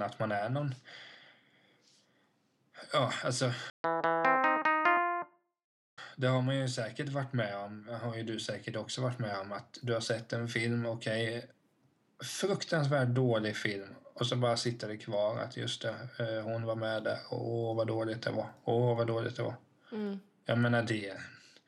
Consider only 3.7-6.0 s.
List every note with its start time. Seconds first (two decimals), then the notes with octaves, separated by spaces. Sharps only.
3.84 E3
4.04 E3
4.25 C4
4.44 D#4
4.65 D#4
4.85 F4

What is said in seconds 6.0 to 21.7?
det har man ju säkert varit med om, har ju du säkert också varit med om, att du har sett en film, okej, fruktansvärt dålig film och så bara sitter det kvar att just det, eh, hon var med där, åh vad dåligt det var, åh vad dåligt det var. Mm. Jag menar det,